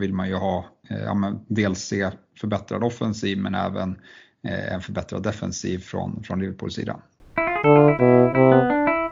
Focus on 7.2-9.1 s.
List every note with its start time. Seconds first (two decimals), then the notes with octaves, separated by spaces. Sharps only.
7.38 E4
7.47 F4
7.56 G#4
7.64 D3 A4
7.76 F4
7.88 E4
8.00 B2 E4
8.35 C3 E4
8.52 B3
8.70 D4
8.87 E4